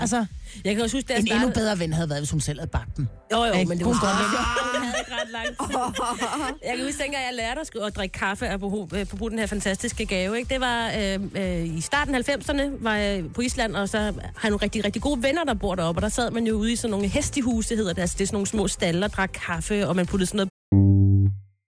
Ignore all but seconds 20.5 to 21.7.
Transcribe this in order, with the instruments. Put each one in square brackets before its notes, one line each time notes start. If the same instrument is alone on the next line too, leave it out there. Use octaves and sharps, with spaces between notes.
[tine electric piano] G2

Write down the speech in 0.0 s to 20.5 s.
Altså, Jeg kan også huske, da jeg en endnu startede... bedre ven havde været, hvis hun selv havde bagt dem. Jo, jo, men det var godt. Det havde ikke ret lang. Jeg kan huske, dengang jeg lærte at, skulle- at drikke kaffe og øh, bruge den her fantastiske gave. Ikke? Det var øh, øh, i starten af 90'erne, var jeg på Island, og så har jeg nogle rigtig, rigtig gode venner, der bor deroppe. Og der sad man jo ude i sådan nogle hestehuse, hedder det. Altså, det er sådan nogle små stalle og drak kaffe, og man puttede sådan noget